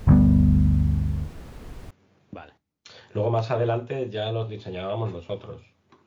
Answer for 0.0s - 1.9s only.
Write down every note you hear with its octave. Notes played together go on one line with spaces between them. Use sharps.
G1 D2 G3 B3